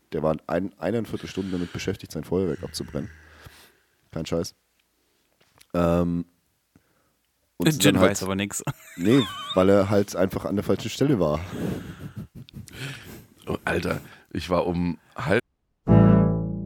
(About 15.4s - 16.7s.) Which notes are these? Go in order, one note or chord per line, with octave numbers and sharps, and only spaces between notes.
A1 A2 E3 G3